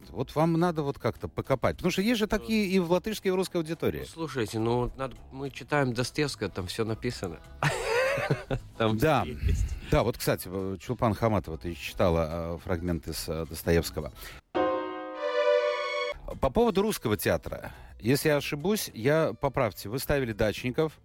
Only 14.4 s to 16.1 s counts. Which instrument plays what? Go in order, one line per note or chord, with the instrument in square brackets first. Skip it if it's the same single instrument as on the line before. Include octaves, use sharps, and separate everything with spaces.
[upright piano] D#4 F#4 C5
[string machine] B4 D5
C#6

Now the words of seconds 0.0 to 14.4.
Вот вам надо вот как-то покопать. Потому что есть же такие и в латышской, и в русской аудитории. Слушайте, ну надо, мы читаем Достоевского, там все написано. Там да, да, вот, кстати, Чулпан Хаматова, ты читала э, фрагмент из э, Достоевского.